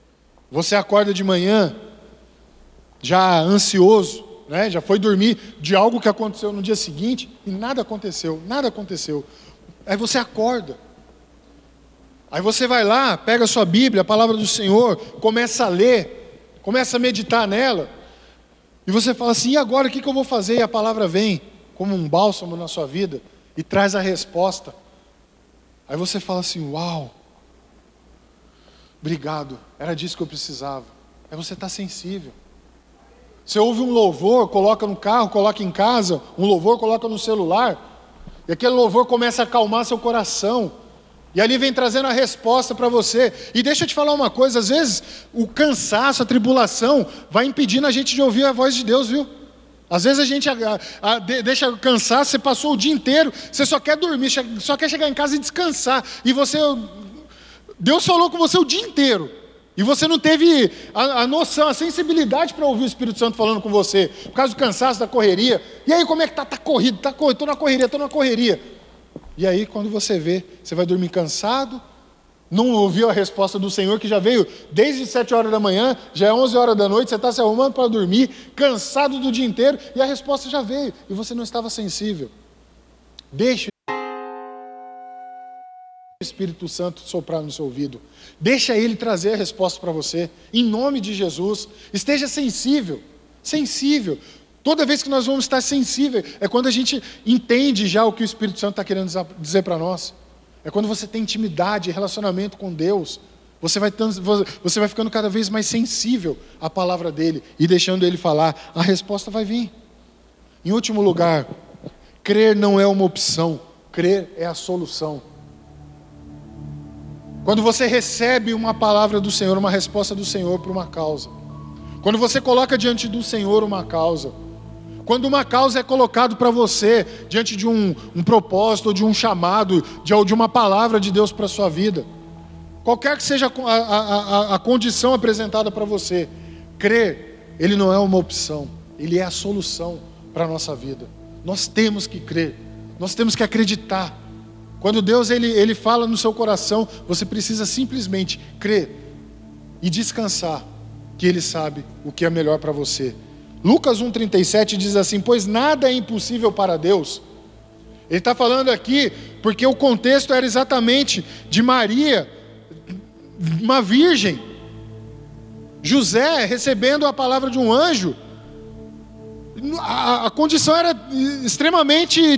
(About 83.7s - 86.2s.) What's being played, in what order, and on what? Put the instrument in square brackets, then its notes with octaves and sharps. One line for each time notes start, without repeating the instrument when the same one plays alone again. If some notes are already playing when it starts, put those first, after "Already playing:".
[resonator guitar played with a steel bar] C4 G#4 [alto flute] F#5 [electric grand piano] A5 C6 A#6